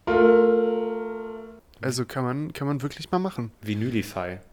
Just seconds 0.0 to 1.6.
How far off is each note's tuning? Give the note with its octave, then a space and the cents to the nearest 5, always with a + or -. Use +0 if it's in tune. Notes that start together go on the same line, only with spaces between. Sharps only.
A3 +20 F4 +15 A#4 +0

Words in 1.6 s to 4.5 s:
Also kann man, kann man wirklich mal machen. Vinylify.